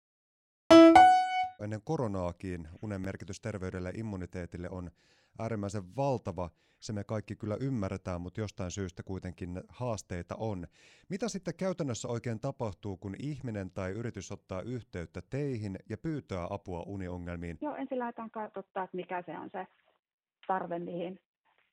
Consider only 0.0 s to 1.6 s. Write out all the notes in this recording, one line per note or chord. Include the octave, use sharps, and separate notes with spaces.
E4
F#5